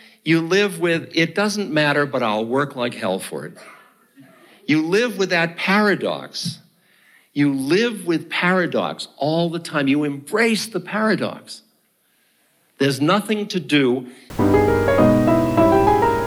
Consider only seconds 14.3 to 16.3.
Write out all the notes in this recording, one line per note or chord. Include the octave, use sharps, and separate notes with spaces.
G2 G3 B3 D#4
G#4
A#4
C#5
B2 G#3 B3 D#4 D#5
E4 E5
G#2 G3 C#4 E4 E5
G4 G5
G#4 G#5
A#4 A#5